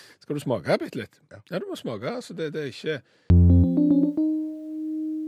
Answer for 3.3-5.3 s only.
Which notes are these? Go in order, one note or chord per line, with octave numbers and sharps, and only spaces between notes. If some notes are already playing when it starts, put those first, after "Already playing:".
Already playing: F2 F3
C4
C4
D4
C#4
D4
D#4